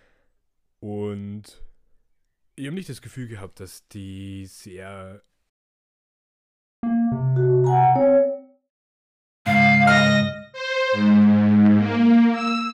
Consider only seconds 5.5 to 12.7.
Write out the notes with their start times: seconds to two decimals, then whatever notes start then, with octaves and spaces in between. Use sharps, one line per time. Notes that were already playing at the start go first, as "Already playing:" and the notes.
6.83 A#3
7.12 C3
7.36 F#4
7.64 F#5 G#5 A#5
7.96 C4 C#5
9.46 C#2 G#2 F5
9.87 D#5 F6 A#6
10.53 C5
10.92 G#2
11.77 A#3
12.32 E6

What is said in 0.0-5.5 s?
Und ich habe nicht das Gefühl gehabt, dass die sehr